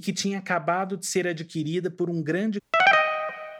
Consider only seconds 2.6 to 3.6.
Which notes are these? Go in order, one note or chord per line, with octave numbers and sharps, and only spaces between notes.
E5
F#5
G5
D#5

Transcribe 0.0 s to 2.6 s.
que tinha acabado de ser adquirida por um grande